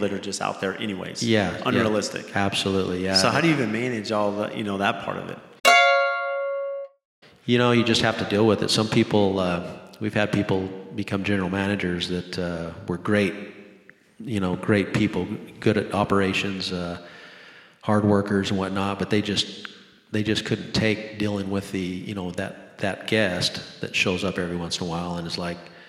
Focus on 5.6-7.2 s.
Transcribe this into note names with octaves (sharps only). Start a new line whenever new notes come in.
C#5 F5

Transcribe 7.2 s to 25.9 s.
You know you just have to deal with it. Some people uh, we've had people become general managers that uh, were great you know great people good at operations uh, hard workers and whatnot but they just they just couldn't take dealing with the you know that that guest that shows up every once in a while and is like